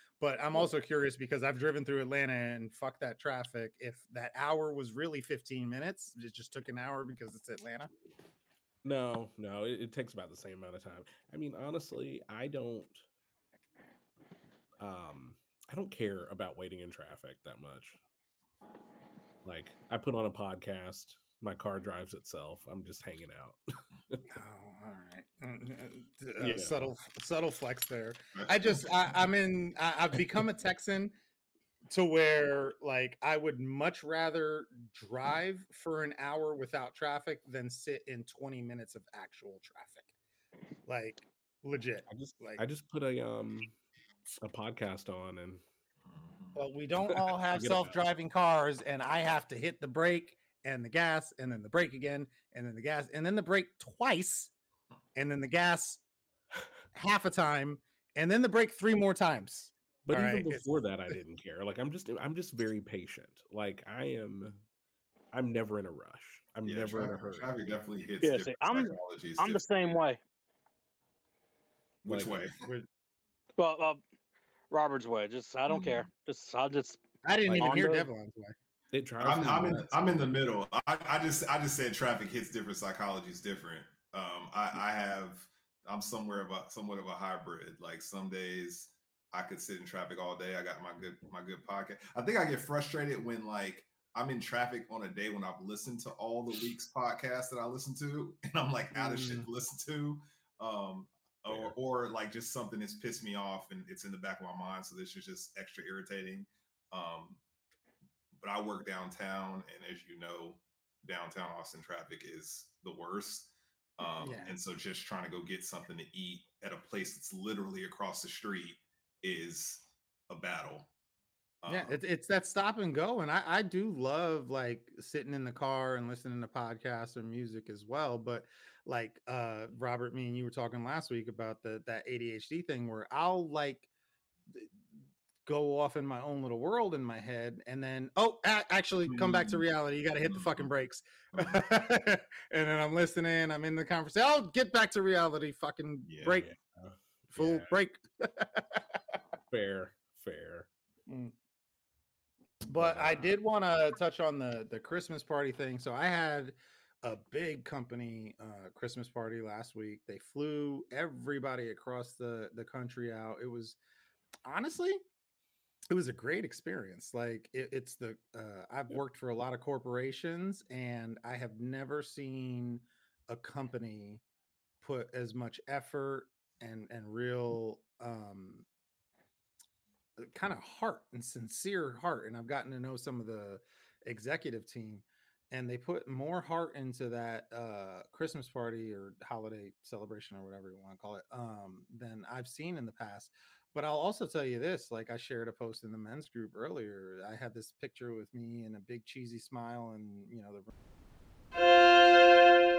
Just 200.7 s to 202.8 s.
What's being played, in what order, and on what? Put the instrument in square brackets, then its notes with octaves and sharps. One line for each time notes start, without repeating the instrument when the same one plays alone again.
[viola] F4 C5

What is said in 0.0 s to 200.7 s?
But I'm also curious because I've driven through Atlanta and fuck that traffic. If that hour was really 15 minutes, it just took an hour because it's Atlanta. No, no, it, it takes about the same amount of time. I mean, honestly, I don't. Um, I don't care about waiting in traffic that much. Like, I put on a podcast my car drives itself. I'm just hanging out. oh, all right. Mm, uh, uh yeah. Subtle, subtle flex there. I just, I, I'm in. I, I've become a Texan to where like I would much rather drive for an hour without traffic than sit in 20 minutes of actual traffic. Like legit. I just like I just put a um a podcast on and well we don't all have self-driving cars and I have to hit the brake and the gas and then the brake again and then the gas and then the brake twice and then the gas half a time and then the brake three more times. But All even right? before that, I didn't care. Like I'm just I'm just very patient. Like I am I'm never in a rush. I'm yeah, never traffic, in a hurry. Traffic definitely hits. Yeah, see, I'm I'm the same way. Which like, way? Well, uh, Robert's way. Just I don't mm-hmm. care. Just I'll just. I didn't like, even hear Develon's way. It drives I'm, I'm in, I'm in the middle. I, I, just I just said traffic hits different. Psychology is different. Um, I, I have I'm somewhere about somewhat of a hybrid. Like some days I could sit in traffic all day. I got my good my good pocket. I think I get frustrated when like I'm in traffic on a day when I've listened to all the weeks podcasts that I listen to, and I'm like out of shit mm. to listen to. Um, or or like just something that's pissed me off and it's in the back of my mind. So this is just extra irritating. Um, but I work downtown, and as you know, downtown Austin traffic is the worst. Um, yeah. And so just trying to go get something to eat at a place that's literally across the street is a battle. Um, yeah, it's it's that stop and go, and I I do love like sitting in the car and listening to podcasts or music as well. But like uh Robert, me and you were talking last week about the that ADHD thing where I'll like go off in my own little world in my head and then oh actually come back to mm. reality you got to hit the fucking brakes and then i'm listening i'm in the conversation i'll get back to reality fucking yeah, break yeah. full yeah. break fair fair mm. but i did want to touch on the the christmas party thing so i had a big company uh, christmas party last week they flew everybody across the the country out it was honestly it was a great experience. Like it, it's the uh, I've worked for a lot of corporations, and I have never seen a company put as much effort and and real um, uh, kind of heart and sincere heart. And I've gotten to know some of the executive team, and they put more heart into that uh, Christmas party or holiday celebration or whatever you want to call it um, than I've seen in the past but I'll also tell you this like I shared a post in the men's group earlier. I had this picture with me and a big cheesy smile and, you know, the